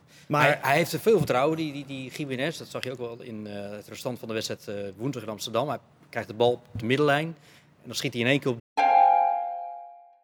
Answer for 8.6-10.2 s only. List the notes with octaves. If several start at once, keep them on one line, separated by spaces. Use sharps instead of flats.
C5 F5 G5 G#5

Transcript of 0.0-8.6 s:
Maar hij, hij heeft er veel vertrouwen, die, die, die Jiménez. Dat zag je ook wel in eh, het restant van de wedstrijd eh, woensdag in Amsterdam. Hij krijgt de bal op de middenlijn en dan schiet hij in één keer op